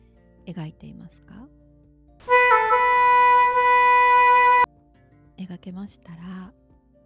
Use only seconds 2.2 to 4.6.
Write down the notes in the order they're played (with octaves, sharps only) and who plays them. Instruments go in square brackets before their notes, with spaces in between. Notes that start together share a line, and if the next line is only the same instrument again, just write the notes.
[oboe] B4
A4
B4
B4